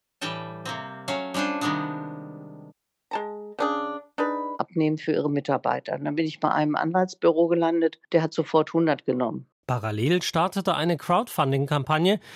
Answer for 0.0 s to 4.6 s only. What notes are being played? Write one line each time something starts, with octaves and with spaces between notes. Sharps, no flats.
A2 E3 G3 A4 G5 A5
C3 A#3 C4
F#3 A3 C#4 F5
G3 C#4 D4 F4 C5
C3 D#3 G3 G#3 B3 D4
G#3 A5 A#5
C#3 D4 G#4
D4 D#4 G#4 B4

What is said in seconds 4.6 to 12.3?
abnehmen für ihre Mitarbeiter. Und dann bin ich bei einem Anwaltsbüro gelandet, der hat sofort 100 genommen. Parallel startete eine Crowdfunding-Kampagne.